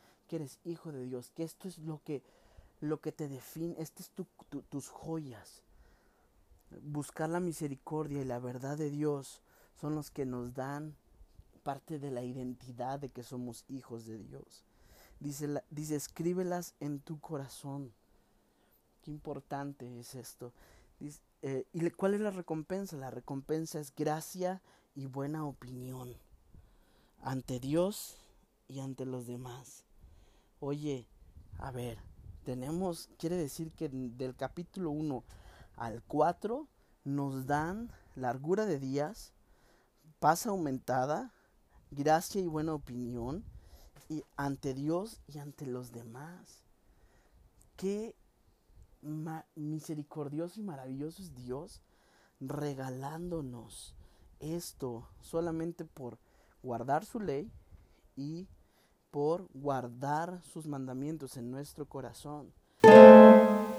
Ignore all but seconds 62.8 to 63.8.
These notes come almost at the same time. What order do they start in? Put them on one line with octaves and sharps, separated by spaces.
A4 G#3 C5 A3